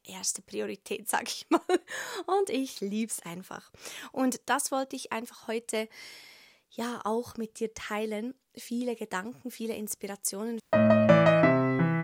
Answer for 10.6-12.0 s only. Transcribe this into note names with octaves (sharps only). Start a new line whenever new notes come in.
A2 D#5
D#5
E3 D5
D#5
C3 E5
E3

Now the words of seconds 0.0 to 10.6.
erste Priorität, sag ich mal. Und ich lieb's einfach. Und das wollte ich einfach heute ja auch mit dir teilen. Viele Gedanken, viele Inspirationen